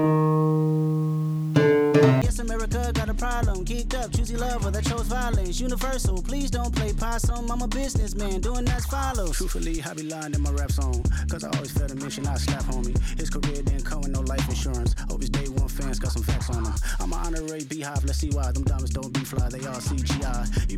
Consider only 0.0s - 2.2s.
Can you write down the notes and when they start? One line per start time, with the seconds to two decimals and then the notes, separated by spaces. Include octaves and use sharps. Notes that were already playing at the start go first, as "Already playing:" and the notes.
Already playing: D#3
1.56 D3
1.94 D3
2.03 C3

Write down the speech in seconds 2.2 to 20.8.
yes, America got a problem. Geeked up, choosy lover that chose violence. Universal, please don't play possum. I'm a businessman, doing that's follow. Truthfully, I be lying in my rap song. Cause I always felt a mission, I slap homie. His career didn't come with no life insurance. His I'm beehive, let's see why. Them diamonds don't be fly, they all CGI. You